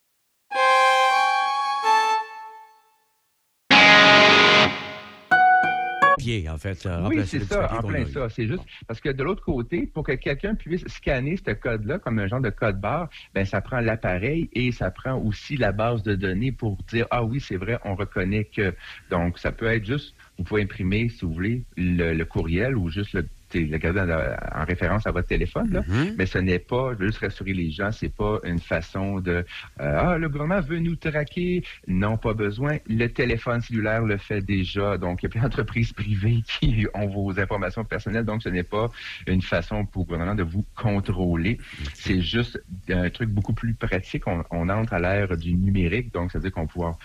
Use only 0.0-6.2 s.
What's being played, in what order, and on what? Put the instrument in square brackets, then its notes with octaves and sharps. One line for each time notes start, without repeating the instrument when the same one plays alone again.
[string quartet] C5 G#5 [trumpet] G5
[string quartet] G#5 C#6
[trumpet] A4 [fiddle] A5
[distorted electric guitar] F#2 G#3
[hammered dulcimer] F#5
G5
C#5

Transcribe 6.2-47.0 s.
papier, en fait. Oui, Remplacer c'est ça, en plein ça. C'est juste parce que de l'autre côté, pour que quelqu'un puisse scanner ce code-là comme un genre de code barre, ben ça prend l'appareil et ça prend aussi la base de données pour dire ah oui c'est vrai, on reconnaît que. Donc ça peut être juste, vous pouvez imprimer si vous voulez le, le courriel ou juste le garder en, en référence à votre téléphone, là. Mm-hmm. mais ce n'est pas, je veux juste rassurer les gens, c'est pas une façon de euh, ah le gouvernement veut nous traquer, non pas besoin. Le téléphone cellulaire le fait déjà, donc il y a plein d'entreprises privées qui ont vos informations personnelles, donc ce n'est pas une façon pour le gouvernement de vous contrôler. C'est juste un truc beaucoup plus pratique. On, on entre à l'ère du numérique, donc ça veut dire qu'on pourra.